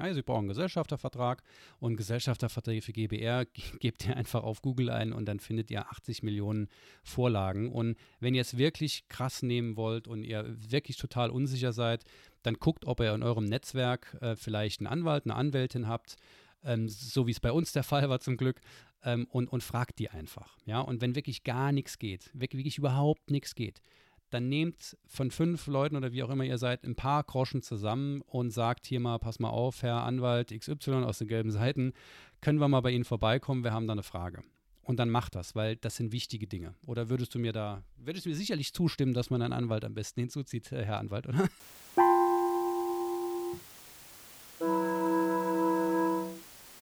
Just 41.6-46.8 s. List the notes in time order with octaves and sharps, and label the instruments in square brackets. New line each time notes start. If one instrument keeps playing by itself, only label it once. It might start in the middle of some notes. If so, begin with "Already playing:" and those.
[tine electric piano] F4 G5 A5 B5 C6
[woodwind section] E3 F#3 E4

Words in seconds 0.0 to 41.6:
ah, sie brauchen einen Gesellschaftervertrag und Gesellschafterverträge für GBR gebt ihr einfach auf Google ein und dann findet ihr 80 Millionen Vorlagen. Und wenn ihr es wirklich krass nehmen wollt und ihr wirklich total unsicher seid, dann guckt, ob ihr in eurem Netzwerk äh, vielleicht einen Anwalt, eine Anwältin habt, ähm, so wie es bei uns der Fall war zum Glück, ähm, und, und fragt die einfach. Ja, und wenn wirklich gar nichts geht, wirklich überhaupt nichts geht, dann nehmt von fünf Leuten oder wie auch immer ihr seid ein paar Groschen zusammen und sagt hier mal, pass mal auf, Herr Anwalt XY aus den gelben Seiten, können wir mal bei Ihnen vorbeikommen, wir haben da eine Frage. Und dann macht das, weil das sind wichtige Dinge. Oder würdest du mir da, würdest du mir sicherlich zustimmen, dass man einen Anwalt am besten hinzuzieht, Herr Anwalt, oder?